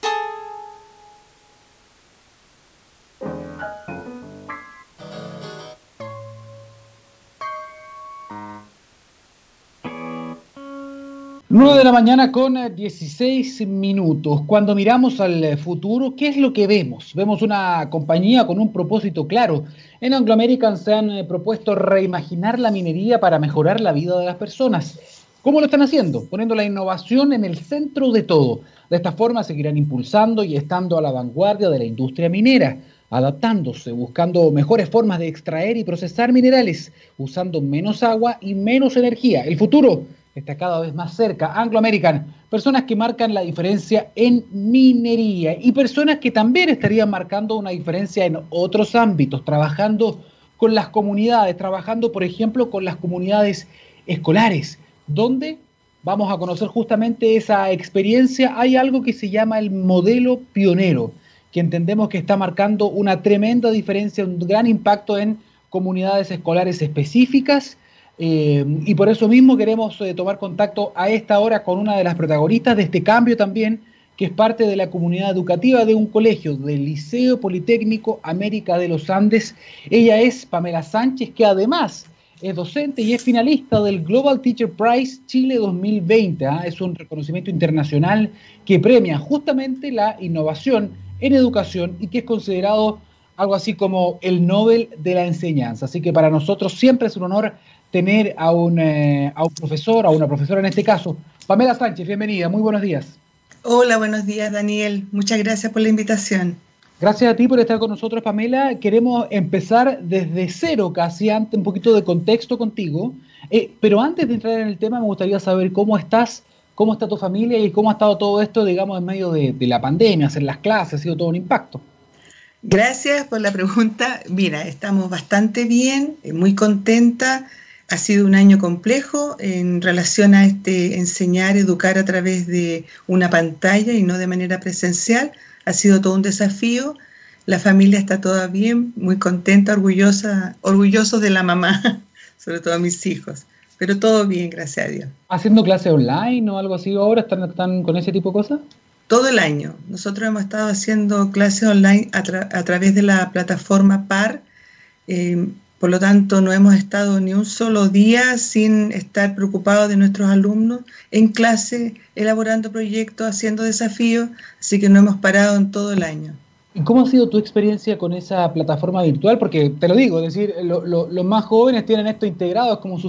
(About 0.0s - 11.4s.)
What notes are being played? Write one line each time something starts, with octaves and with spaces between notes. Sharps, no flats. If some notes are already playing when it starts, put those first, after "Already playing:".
G#4 A4 G#5 D#6
E2 D3 G#3 C4
D#5 G#5 F6 F#6
F#1 F2 F4 D#7
B3
G1
C6 D6 E6 G#6 B6 C7
E2 G2 D#3
A1 F2 A2 D3 E3 G#3
D#3 G3 G#3 D4 F#4 G#4
B2 D#4 E4
A2 C#5 C6
D#5 C#6 G6 C7
G#2 A#5
E3 B3 G#4 C#5 D5
C#4